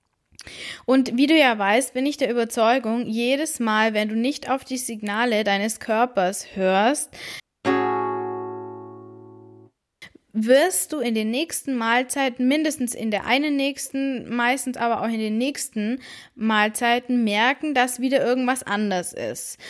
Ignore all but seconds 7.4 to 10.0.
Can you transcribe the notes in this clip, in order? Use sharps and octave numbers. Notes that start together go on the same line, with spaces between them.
A2 C#4 F#4 G#4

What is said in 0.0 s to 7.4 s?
Und wie du ja weißt, bin ich der Überzeugung, jedes Mal, wenn du nicht auf die Signale deines Körpers hörst,